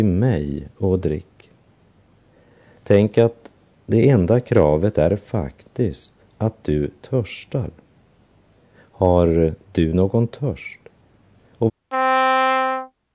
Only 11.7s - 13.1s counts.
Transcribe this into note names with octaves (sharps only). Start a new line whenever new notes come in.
C4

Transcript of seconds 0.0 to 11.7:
mig och drick. Tänk att det enda kravet är faktiskt att du törstar. Har du någon törst? Och